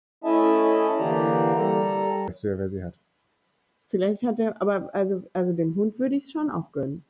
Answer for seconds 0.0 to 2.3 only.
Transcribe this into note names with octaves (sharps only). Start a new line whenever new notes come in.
A3 C#4 E4 D#5 E5 A5
D3 E3 A#3 G4 D5 A#5
G3 A4 A#5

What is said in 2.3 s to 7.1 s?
Weißt du ja, wer sie hat. Vielleicht hat er, aber also, also dem Hund würde ich es schon auch gönnen.